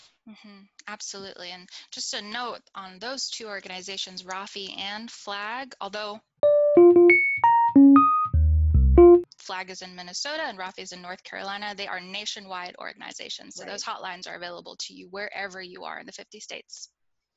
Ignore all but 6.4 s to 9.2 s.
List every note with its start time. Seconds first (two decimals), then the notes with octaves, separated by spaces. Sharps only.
6.43 D5
6.77 F4
6.96 F4
7.10 C#7
7.44 A#5
7.76 C#4
7.96 D#6
8.34 D#2
8.75 C2
8.98 F4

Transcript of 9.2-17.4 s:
FLAG is in Minnesota and RAFI is in North Carolina, they are nationwide organizations. So right. those hotlines are available to you wherever you are in the 50 states.